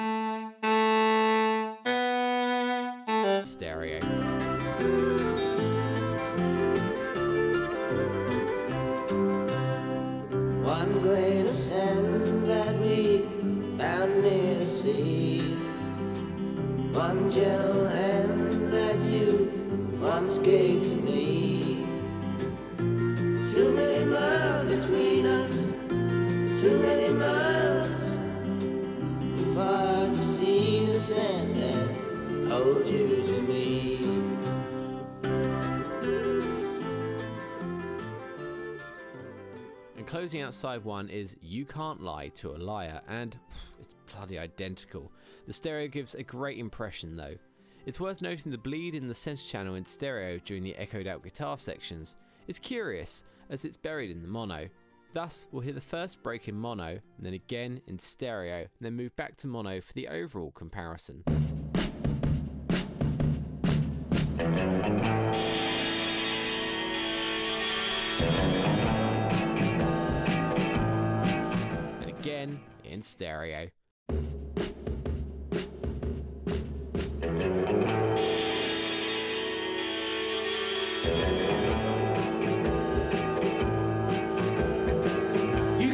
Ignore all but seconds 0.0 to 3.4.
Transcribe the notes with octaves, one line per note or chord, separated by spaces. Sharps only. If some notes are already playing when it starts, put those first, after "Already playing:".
Already playing: A3
A3
B3
A3
G3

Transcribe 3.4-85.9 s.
stereo. One grain of sand that we found near the sea. One gentle hand that you once gave to me. Too many miles between us, too many miles. Too far to see the sand and hold you to me. Closing out side one is You Can't Lie to a Liar, and it's bloody identical. The stereo gives a great impression though. It's worth noting the bleed in the centre channel in stereo during the echoed out guitar sections. It's curious, as it's buried in the mono. Thus, we'll hear the first break in mono, and then again in stereo, and then move back to mono for the overall comparison. Again in stereo. You